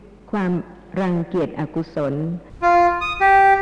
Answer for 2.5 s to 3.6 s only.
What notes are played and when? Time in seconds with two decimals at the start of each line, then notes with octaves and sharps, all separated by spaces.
2.62 F4
3.01 D#6
3.21 G4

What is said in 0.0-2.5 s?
ความรังเกียจอกุศล